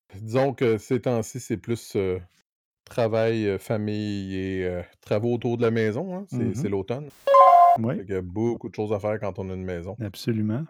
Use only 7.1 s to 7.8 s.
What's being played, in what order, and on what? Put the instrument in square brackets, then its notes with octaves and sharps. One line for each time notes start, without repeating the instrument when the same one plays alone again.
[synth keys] C#5
C6
F#5
F5